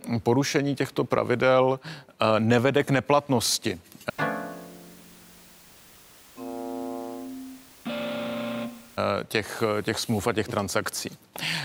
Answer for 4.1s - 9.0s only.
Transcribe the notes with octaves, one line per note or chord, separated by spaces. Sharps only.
F3 A3 B3 C#4 D4 F4
A#2 C4
A#3 C4 D5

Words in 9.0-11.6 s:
těch, těch smluv a těch transakcí.